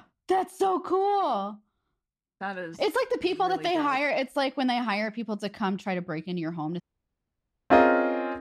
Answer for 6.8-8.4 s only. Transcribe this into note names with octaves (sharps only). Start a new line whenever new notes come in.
C4 C#4 F4 G#4 A#4 D#5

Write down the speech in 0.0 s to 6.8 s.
that's so cool. That is. It's like the people that they dope. hire. It's like when they hire people to come try to break into your home to